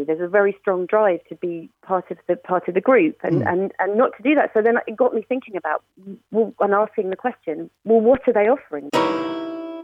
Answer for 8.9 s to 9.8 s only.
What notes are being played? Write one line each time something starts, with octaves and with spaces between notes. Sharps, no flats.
D#4 E4 G4 A#4 B4 C#5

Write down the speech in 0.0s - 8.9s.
There's a very strong drive to be part of the part of the group, and, mm. and, and not to do that. So then it got me thinking about well, and asking the question: Well, what are they offering?